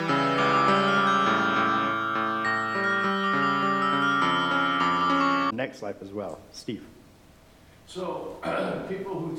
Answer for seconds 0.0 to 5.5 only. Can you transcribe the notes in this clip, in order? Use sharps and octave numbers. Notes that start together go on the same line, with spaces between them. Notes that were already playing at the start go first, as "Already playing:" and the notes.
Already playing: E3 G3
C#3 E6
E6
C#2 D6
D6
G3 E6
F6
G3
G6
A2
A2
A2
A2
A2 A#6
G3
F6
G3 E6
D6
C#3
D6
G3 D6
E6
C#3
F6
F2 E6
C#4
F2 D6
D6
C#4
C#6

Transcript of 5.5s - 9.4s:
next life as well. Steve. So, people who